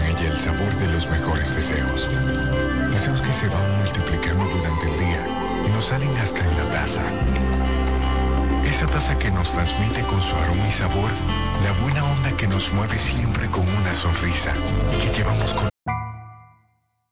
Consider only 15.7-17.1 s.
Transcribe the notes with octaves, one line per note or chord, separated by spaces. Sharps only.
D#2 A2 F#5 B5 D6 C7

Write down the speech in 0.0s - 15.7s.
ella el sabor de los mejores deseos. Deseos que se van multiplicando durante el día y nos salen hasta en la taza. Esa taza que nos transmite con su aroma y sabor la buena onda que nos mueve siempre con una sonrisa y que llevamos con